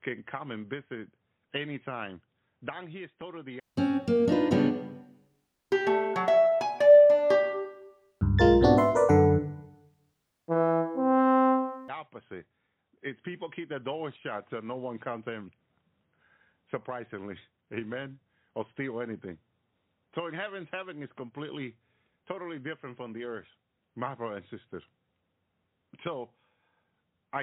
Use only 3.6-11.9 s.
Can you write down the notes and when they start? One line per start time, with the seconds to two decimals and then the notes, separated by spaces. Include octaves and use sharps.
3.77 C4 C#4
4.08 A#3
4.27 D4 D#4 F4 B4
4.51 C#3 G3 B3 D4 B4
5.72 G4
5.87 A3
6.16 F#3
6.28 E5
6.61 G#5
6.80 D5
7.10 D4
7.30 G4
8.21 C#2 G2
8.39 B1 G#3 F4 A#4 A6
8.61 G#2 B2 B3 C4 D4 F#4
8.77 B4 E5 C6
8.95 A#4 B4 D5
9.09 F#2 D3 A4 F#5
10.50 E3
10.97 C4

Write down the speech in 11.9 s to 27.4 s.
opposite it's people keep their doors shut so no one comes in. Surprisingly, amen, or steal anything. So in heaven, heaven is completely, totally different from the earth, my brother and sisters. So I